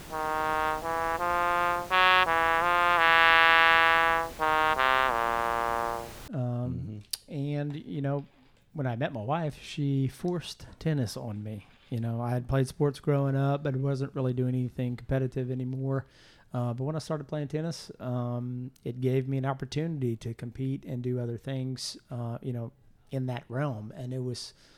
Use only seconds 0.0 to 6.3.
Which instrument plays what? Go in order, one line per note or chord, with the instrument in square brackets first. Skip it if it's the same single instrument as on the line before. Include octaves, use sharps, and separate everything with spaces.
[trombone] D#3
E3
F3
F#3
E3
F3
E3
D#3
C3
A#2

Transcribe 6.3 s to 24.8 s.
Um, And you know, when I met my wife, she forced tennis on me. You know, I had played sports growing up, but wasn't really doing anything competitive anymore. Uh, but when I started playing tennis, um, it gave me an opportunity to compete and do other things. Uh, you know, in that realm, and it was